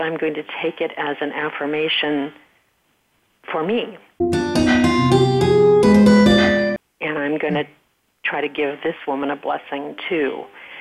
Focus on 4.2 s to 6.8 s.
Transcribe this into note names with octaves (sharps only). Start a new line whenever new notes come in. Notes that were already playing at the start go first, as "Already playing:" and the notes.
Already playing: B3 F4
D4
B3 D#4
F4
C3
G4
F3 G#4
G#3 B4
C5
B4
F4 D5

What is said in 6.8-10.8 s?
And I'm going to try to give this woman a blessing too.